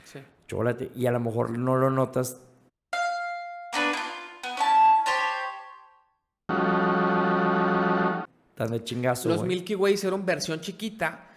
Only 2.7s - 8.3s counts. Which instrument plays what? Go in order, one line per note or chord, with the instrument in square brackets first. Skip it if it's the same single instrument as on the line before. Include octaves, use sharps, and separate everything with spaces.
[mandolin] F5
A#3 B3 D4 B4
E4 F4
B3
C#4 E4 A5
G4 C5 C#5 A5
[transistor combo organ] F3 G3 A3 C#4 D#4 F#4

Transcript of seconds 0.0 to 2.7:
Sí. Chocolate. Y a lo mejor no lo notas